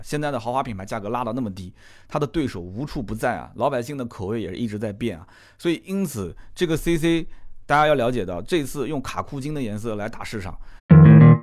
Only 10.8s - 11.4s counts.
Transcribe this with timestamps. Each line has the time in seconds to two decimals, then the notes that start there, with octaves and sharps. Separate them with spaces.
10.91 F2 D#3
11.05 A2
11.21 A#2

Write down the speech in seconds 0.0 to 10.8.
现在的豪华品牌价格拉到那么低，它的对手无处不在啊，老百姓的口味也是一直在变啊。所以因此这个 C C 大家要了解到，这次用卡酷金的颜色来打市场，